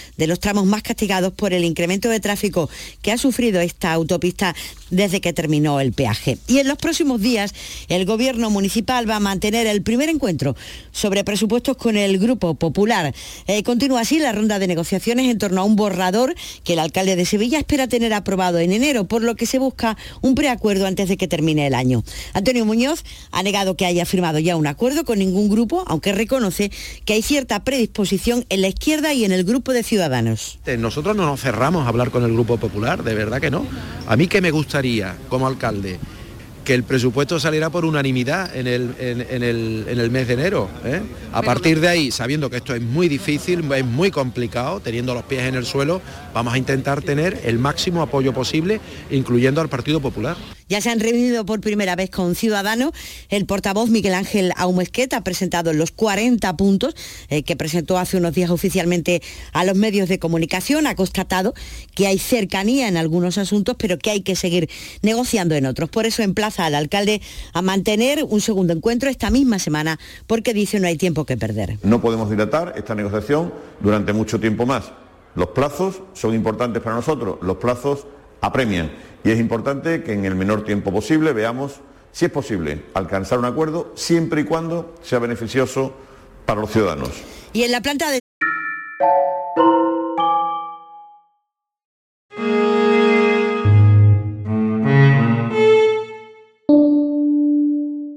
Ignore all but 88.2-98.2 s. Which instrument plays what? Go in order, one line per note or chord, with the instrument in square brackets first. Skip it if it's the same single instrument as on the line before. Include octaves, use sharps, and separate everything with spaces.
[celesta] E6 F6 A6 A#6 D7
C#5 F5 F#5 A5
E4 B4 C5 A#5 C6 F#7
G#5 D6 G7
[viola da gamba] G#3 A#3 G#4
[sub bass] G#2
[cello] A2
C#3
A#2
A4
[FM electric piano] D4